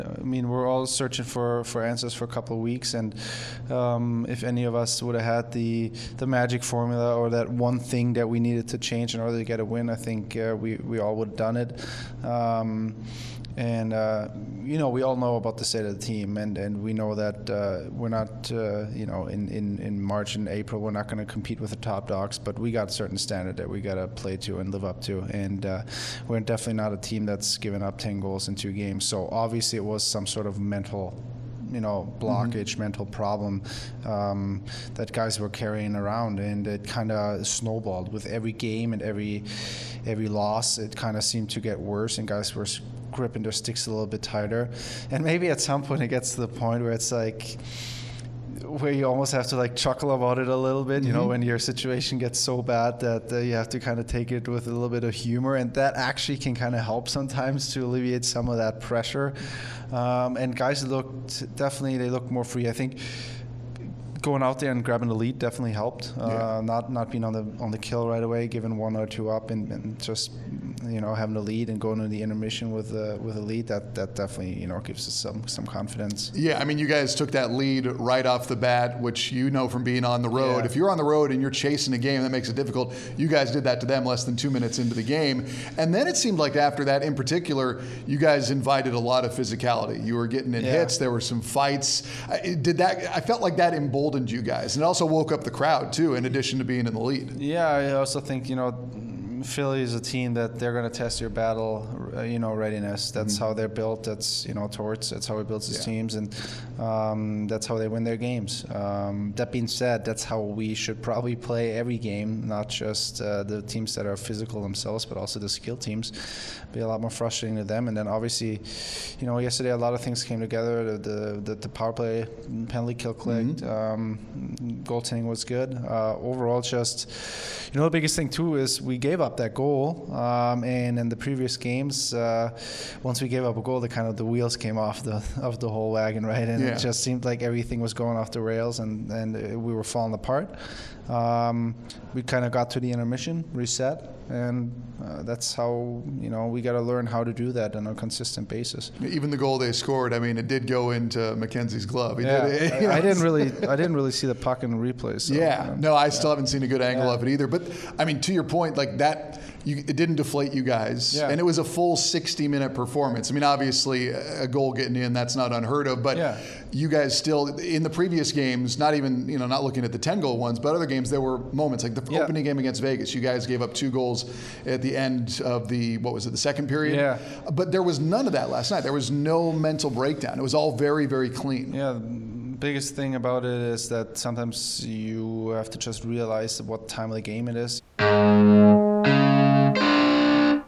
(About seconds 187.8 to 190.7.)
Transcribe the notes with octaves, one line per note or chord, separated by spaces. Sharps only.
G#2 G#3
C#3
D4 C5